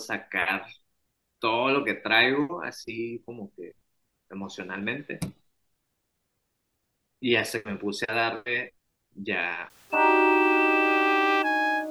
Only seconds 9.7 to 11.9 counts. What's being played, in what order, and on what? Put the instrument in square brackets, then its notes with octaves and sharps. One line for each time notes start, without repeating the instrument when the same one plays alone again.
[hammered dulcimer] D4 D#4 F#4 [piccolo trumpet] G4 [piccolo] E7
[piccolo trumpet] G#5